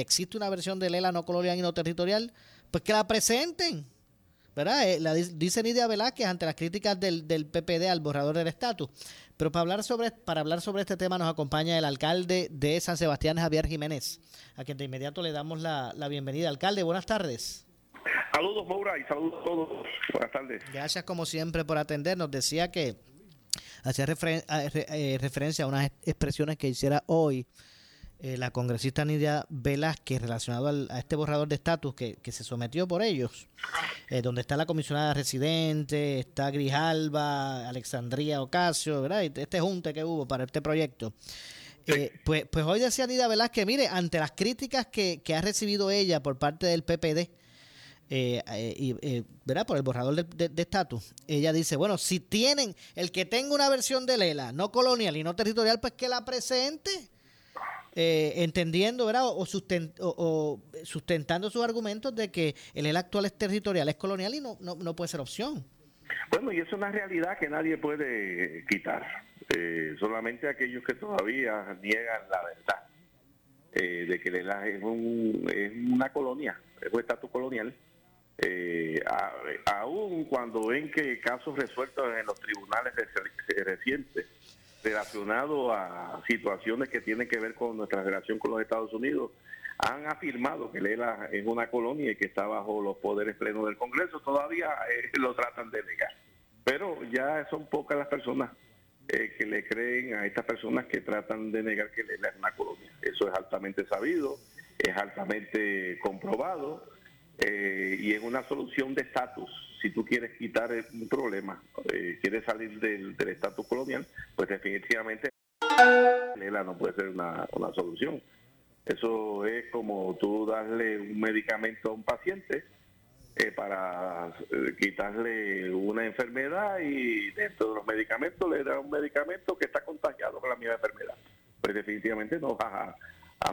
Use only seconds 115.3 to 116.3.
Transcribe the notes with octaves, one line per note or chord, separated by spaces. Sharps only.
A#4
D4
B3